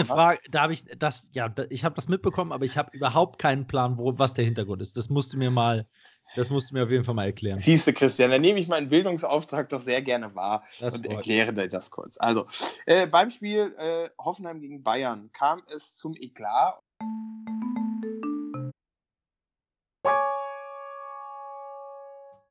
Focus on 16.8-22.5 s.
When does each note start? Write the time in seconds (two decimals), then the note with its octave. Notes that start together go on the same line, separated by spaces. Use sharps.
17.01 A3
17.48 A3
17.62 B3
17.76 A3
18.03 A4
18.23 D4
18.54 C3
20.05 C#5 G#5 C#6 D6 G#6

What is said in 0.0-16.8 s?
Frage, da habe ich das, ja, da, ich habe das mitbekommen, aber ich habe überhaupt keinen Plan, wo, was der Hintergrund ist. Das musst du mir mal, das musst du mir auf jeden Fall mal erklären. Siehst du, Christian, dann nehme ich meinen Bildungsauftrag doch sehr gerne wahr. Das und erkläre dir das kurz. Also, äh, beim Spiel äh, Hoffenheim gegen Bayern kam es zum Eklat.